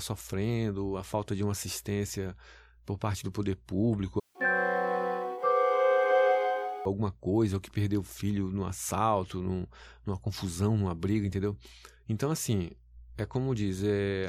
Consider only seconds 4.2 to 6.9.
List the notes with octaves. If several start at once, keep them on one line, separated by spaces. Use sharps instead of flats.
F#3 C4 F#4 B4 G6 A6
G#4 B4 C5 F#5 D6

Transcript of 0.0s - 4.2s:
sofrendo, a falta de uma assistência por parte do poder público,